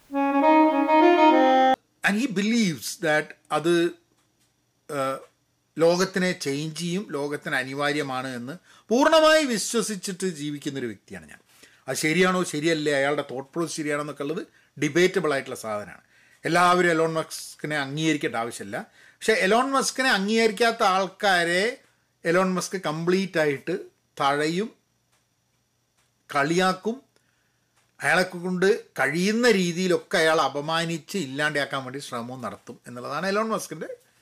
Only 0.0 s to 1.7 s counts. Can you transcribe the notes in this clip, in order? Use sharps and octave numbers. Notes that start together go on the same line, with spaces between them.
C#4
C#4
D#4
D#4
C#4
D#4
F4
D#4
C4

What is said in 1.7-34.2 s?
ആൻഡ് ഹി ബിലീവ്സ് ദാറ്റ് അത് ലോകത്തിനെ ചേഞ്ച് ചെയ്യും ലോകത്തിന് അനിവാര്യമാണ് എന്ന് പൂർണമായി വിശ്വസിച്ചിട്ട് ജീവിക്കുന്നൊരു വ്യക്തിയാണ് ഞാൻ. അത് ശരിയാണോ ശരിയല്ലേ? അയാളുടെ തോട്ട് പ്രോസസ് ശരിയാണോ ഉള്ളത് ഡിബേറ്റബിൾ ആയിട്ടുള്ള സാധനമാണ്. എല്ലാവരും എലോൺ മസ്കിനെ അംഗീകരിക്കേണ്ട ആവശ്യമില്ല. പക്ഷേ എലോൺ മസ്കിനെ അംഗീകരിക്കാത്ത ആൾക്കാരെ എലോൺ മസ്ക് കംപ്ലീറ്റ് ആയിട്ട് തഴയും കളിയാക്കും അയാളെ കൊണ്ട് കഴിയുന്ന രീതിയിലൊക്കെ അയാൾ അപമാനിച്ച് ഇല്ലാണ്ടാക്കാൻ വേണ്ടി ശ്രമവും നടത്തും എന്നുള്ളതാണ് എലോൺ മസ്കിന്റെ